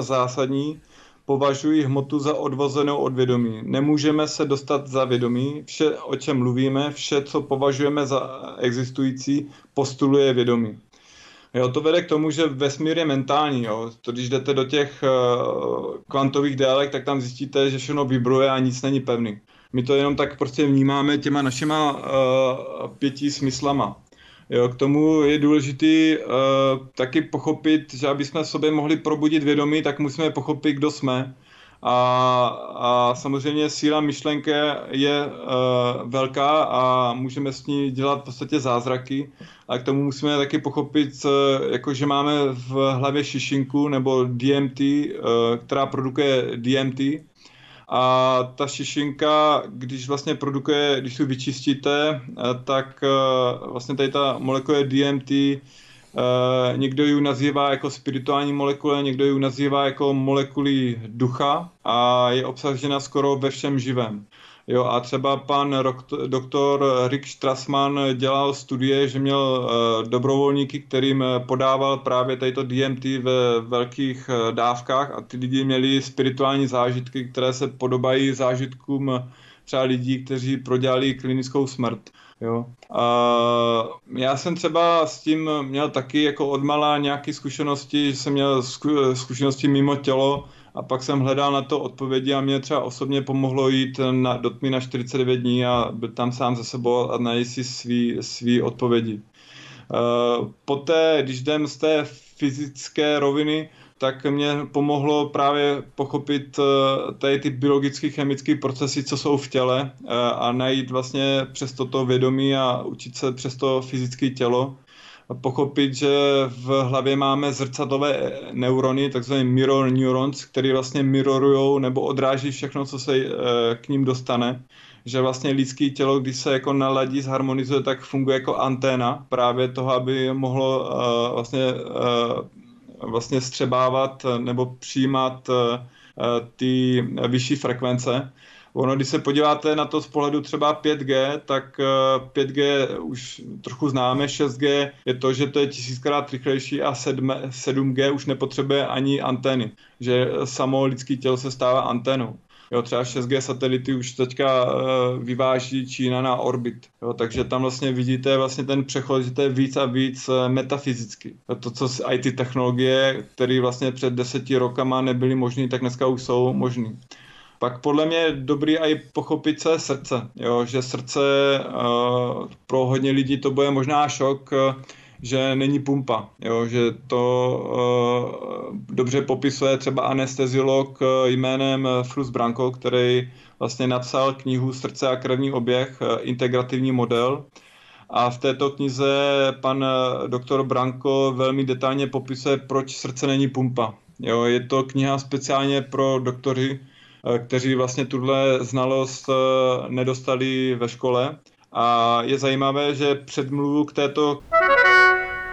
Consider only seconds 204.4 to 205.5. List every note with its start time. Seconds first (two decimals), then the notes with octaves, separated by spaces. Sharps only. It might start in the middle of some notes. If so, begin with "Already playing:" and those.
204.53 E5
204.61 F#4
204.69 C#5
204.76 B4
204.84 F#4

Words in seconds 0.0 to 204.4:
zásadní, považuji hmotu za odvozenou od vědomí. Nemůžeme se dostat za vědomí, vše, o čem mluvíme, vše, co považujeme za existující, postuluje vědomí. Jo, to vede k tomu, že vesmír je mentální. Jo. To, když jdete do těch uh, kvantových délek, tak tam zjistíte, že všechno vibruje a nic není pevný. My to jenom tak prostě vnímáme těma našima uh, pěti smyslama. Jo, k tomu je důležité uh, taky pochopit, že aby jsme sobě mohli probudit vědomí, tak musíme pochopit, kdo jsme. A, a samozřejmě síla myšlenky je uh, velká a můžeme s ní dělat v podstatě zázraky. A k tomu musíme taky pochopit, uh, jako že máme v hlavě šišinku nebo DMT, uh, která produkuje DMT. A ta šišinka, když vlastně produkuje, když si vyčistíte, uh, tak uh, vlastně tady ta molekula DMT Uh, někdo ji nazývá jako spirituální molekule, někdo ji nazývá jako molekuly ducha a je obsažena skoro ve všem živém. Jo, a třeba pan doktor Rick Strassman dělal studie, že měl uh, dobrovolníky, kterým podával právě tato DMT ve velkých uh, dávkách a ty lidi měli spirituální zážitky, které se podobají zážitkům třeba lidí, kteří prodělali klinickou smrt. Jo. A já jsem třeba s tím měl taky jako odmala nějaké zkušenosti, že jsem měl zkušenosti mimo tělo a pak jsem hledal na to odpovědi a mě třeba osobně pomohlo jít na, do tmy na 49 dní a byl tam sám ze sebou a najít si svý, svý odpovědi. Uh, poté, když jdem z té fyzické roviny, tak mě pomohlo právě pochopit eh, tady ty biologické, chemické procesy, co jsou v těle eh, a najít vlastně přes toto vědomí a učit se přes to fyzické tělo. Pochopit, že v hlavě máme zrcadlové neurony, takzvané mirror neurons, které vlastně mirrorují nebo odráží všechno, co se eh, k ním dostane. Že vlastně lidské tělo, když se jako naladí, zharmonizuje, tak funguje jako anténa právě toho, aby mohlo vlastně vlastně střebávat nebo přijímat eh, ty vyšší frekvence. Ono, když se podíváte na to z pohledu třeba 5G, tak 5G eh, už trochu známe, 6G je to, že to je tisíckrát rychlejší a 7G už nepotřebuje ani antény, že samo lidský tělo se stává anténou. Jo, třeba 6G satelity už teďka uh, vyváží Čína na orbit. Jo, takže tam vlastně vidíte vlastně ten přechod, že to je víc a víc uh, metafyzicky. To, co IT technologie, které vlastně před deseti rokama nebyly možné, tak dneska už jsou možné. Pak podle mě je dobrý i pochopit se srdce, jo, že srdce uh, pro hodně lidí to bude možná šok, uh, že není pumpa, jo, že to uh, dobře popisuje třeba anesteziolog jménem Frus Branko, který vlastně napsal knihu Srdce a krevní oběh, integrativní model, a v této knize pan doktor Branko velmi detailně popisuje, proč srdce není pumpa. Jo, je to kniha speciálně pro doktory, kteří vlastně tuhle znalost eh, nedostali ve škole. A je zajímavé, že předmluvu k této